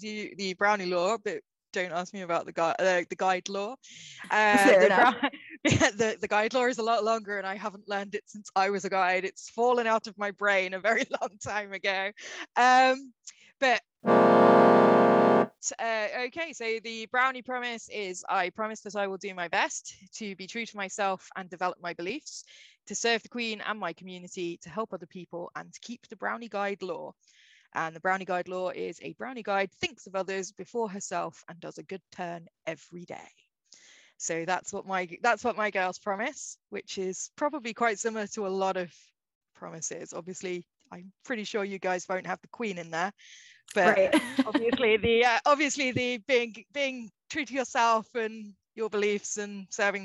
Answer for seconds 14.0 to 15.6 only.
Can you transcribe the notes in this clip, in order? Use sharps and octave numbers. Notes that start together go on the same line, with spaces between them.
C3 F3 G3 G#3 A#3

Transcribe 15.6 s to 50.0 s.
uh, okay, so the brownie promise is I promise that I will do my best to be true to myself and develop my beliefs, to serve the Queen and my community, to help other people, and to keep the brownie guide law. And the Brownie Guide law is a Brownie Guide thinks of others before herself and does a good turn every day. So that's what my that's what my girls promise, which is probably quite similar to a lot of promises. Obviously, I'm pretty sure you guys won't have the Queen in there, but right. obviously the uh, obviously the being being true to yourself and your beliefs and serving